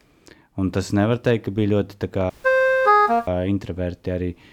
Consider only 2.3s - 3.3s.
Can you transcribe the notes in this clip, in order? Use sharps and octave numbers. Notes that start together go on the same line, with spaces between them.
C5
G#4
A#3